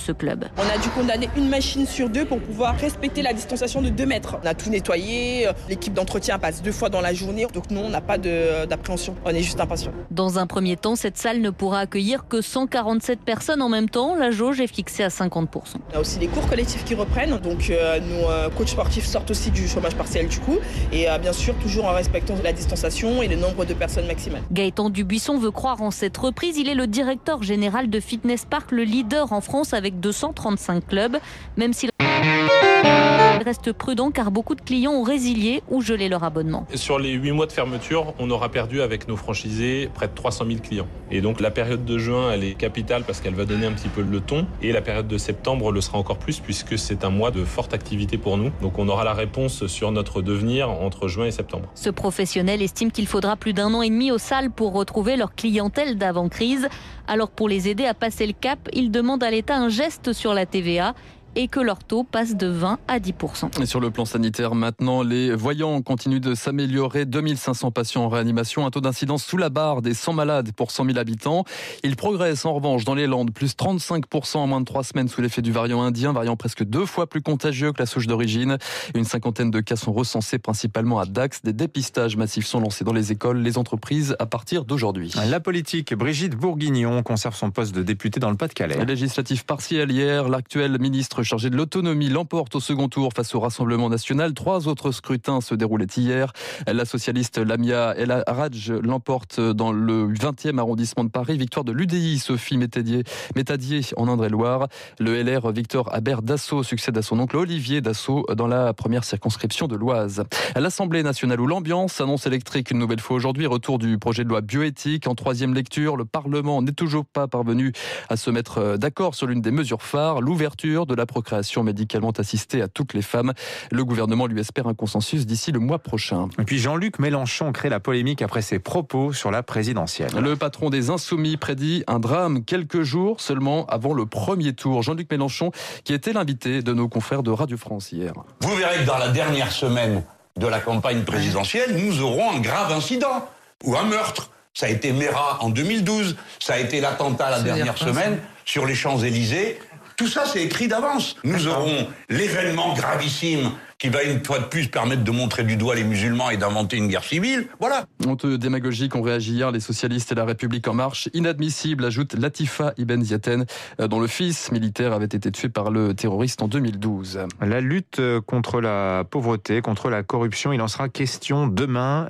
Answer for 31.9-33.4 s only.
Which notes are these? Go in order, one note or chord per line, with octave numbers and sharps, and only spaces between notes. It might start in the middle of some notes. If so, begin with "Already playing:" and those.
C#3 D#4
D#3
A#4 C#5
F4 G4
C#2 G#3 D4
A4